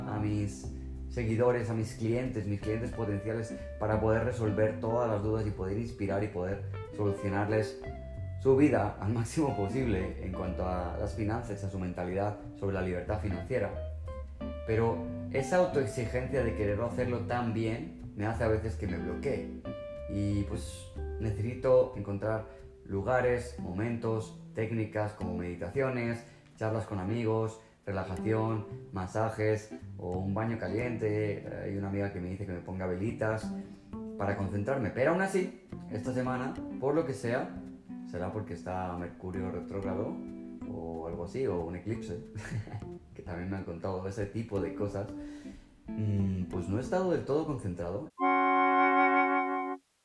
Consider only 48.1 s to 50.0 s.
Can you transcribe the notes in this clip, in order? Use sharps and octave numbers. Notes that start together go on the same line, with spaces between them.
C#4 F#4 F#5 C6